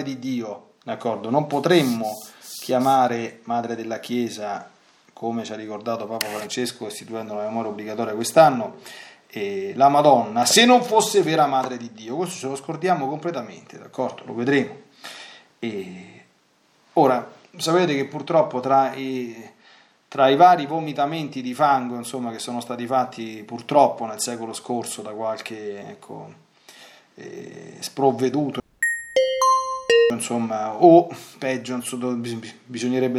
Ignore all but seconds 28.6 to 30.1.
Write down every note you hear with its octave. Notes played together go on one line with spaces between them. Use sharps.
A#6
C5
C6
A#4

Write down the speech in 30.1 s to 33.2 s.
insomma, o peggio, insomma, bisognerebbe